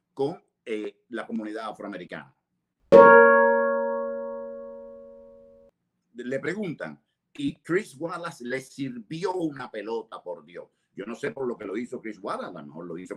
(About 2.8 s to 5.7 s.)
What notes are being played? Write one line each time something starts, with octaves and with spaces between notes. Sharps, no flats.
A#4 C#5